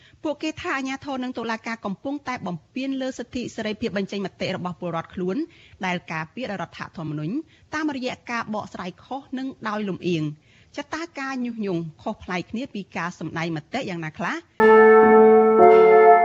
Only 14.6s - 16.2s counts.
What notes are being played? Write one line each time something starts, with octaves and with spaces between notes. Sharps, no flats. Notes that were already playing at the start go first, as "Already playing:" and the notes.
Already playing: A3 A4
F#5
A3 A4
A4
F#3 F5
A4